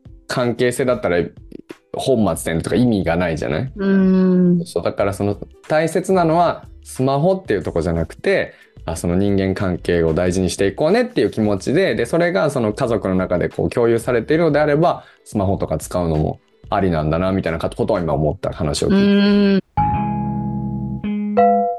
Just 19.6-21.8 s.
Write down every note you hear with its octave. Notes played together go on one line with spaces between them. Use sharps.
G#1 D2 G#5
C2 E3 G#3
G#3
B4 F5